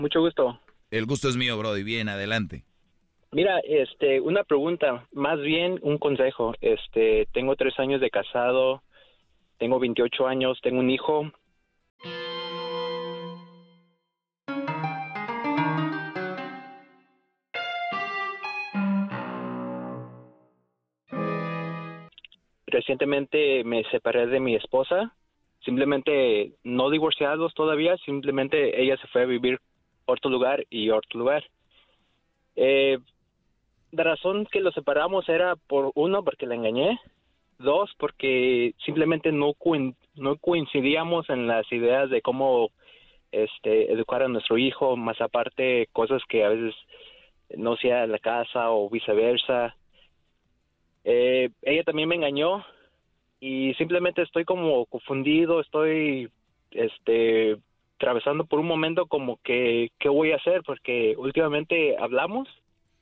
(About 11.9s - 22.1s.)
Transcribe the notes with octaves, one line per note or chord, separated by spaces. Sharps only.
F3 B4 C6
C#4
D#3
G5
G#3
A#3
D4
D#3
D#4
G4
F#3
C4
F5
G4
G#5
G3
B1
E3 G#3 C4 G#4 B4 D5 D#5